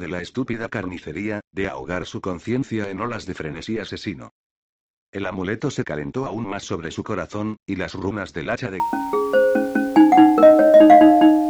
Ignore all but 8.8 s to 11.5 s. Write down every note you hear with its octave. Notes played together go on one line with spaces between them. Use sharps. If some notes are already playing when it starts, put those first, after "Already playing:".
Already playing: A#5
C#4
G#4
C5
C#4
C#4
D#4 G#5
F#5
D#4
A#4 D#5
C#5
D#5
D#4
F5
D#4
D#4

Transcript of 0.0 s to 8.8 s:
de la estúpida carnicería, de ahogar su conciencia en olas de frenesí asesino. El amuleto se calentó aún más sobre su corazón, y las runas del hacha de